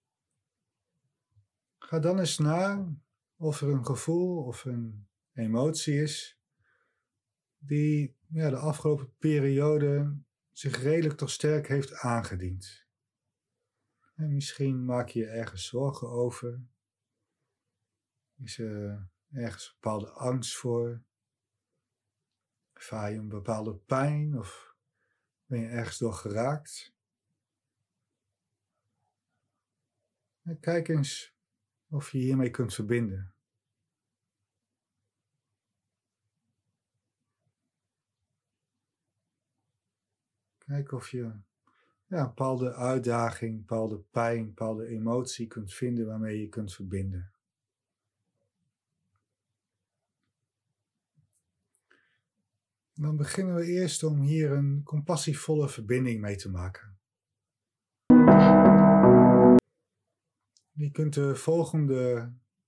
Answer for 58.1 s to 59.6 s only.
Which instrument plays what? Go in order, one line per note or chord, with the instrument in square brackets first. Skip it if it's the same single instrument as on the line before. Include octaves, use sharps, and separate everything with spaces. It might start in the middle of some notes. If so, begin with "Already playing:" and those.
Already playing: [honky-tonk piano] D#3 B3
C2
C2
B2
B3